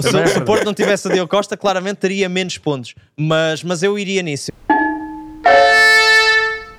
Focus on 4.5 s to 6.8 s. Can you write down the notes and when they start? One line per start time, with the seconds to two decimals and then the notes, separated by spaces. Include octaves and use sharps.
4.70 D#4
5.46 A4 C#5 F5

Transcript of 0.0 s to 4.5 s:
Se, o Porto não tivesse o Diogo Costa, claramente teria menos pontos. Mas, mas eu iria nisso.